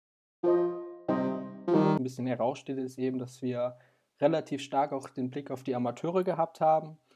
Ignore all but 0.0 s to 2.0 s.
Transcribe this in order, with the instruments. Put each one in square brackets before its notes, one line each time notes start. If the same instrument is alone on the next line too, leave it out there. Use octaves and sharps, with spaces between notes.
[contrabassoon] F3 [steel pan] F4 C5 D#5
[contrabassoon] C3 [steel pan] G3 D#4 C5 D#5 G5
[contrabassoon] F3
[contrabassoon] D#3 [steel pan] G3 D#4 G4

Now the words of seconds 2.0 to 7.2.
ein bisschen heraussteht, ist eben, dass wir relativ stark auch den Blick auf die Amateure gehabt haben